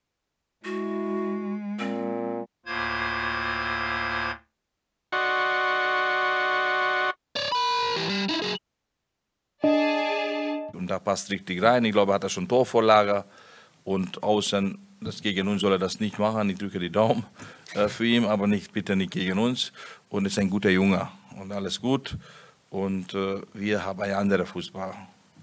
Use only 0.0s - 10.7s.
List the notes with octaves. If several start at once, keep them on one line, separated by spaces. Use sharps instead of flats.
G#3 E4 F#4
A#2 C4
D2 A2 A#3 F4 C5 G#6
F#4 D5 D#5 F#5 C6 C#6
C#5 D5
A#4 B5
E3 G4
G3
D#4 E4
F#3 G#4
D4 G#4 D5 D#5 A5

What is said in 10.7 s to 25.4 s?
Und da passt richtig rein. Ich glaube, er hat er schon Torvorlage. Und außen, das gegen uns soll er das nicht machen. Ich drücke die Daumen äh, für ihn, aber nicht, bitte nicht gegen uns. Und ist ein guter Junge. Und alles gut. Und äh, wir haben ein anderer Fußball.